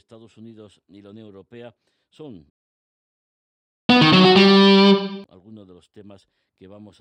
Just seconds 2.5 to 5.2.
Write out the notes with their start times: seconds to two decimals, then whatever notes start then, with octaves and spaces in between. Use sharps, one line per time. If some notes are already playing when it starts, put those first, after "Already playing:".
3.90 B3
4.01 D#3
4.13 F#3
4.25 F#4
4.36 G3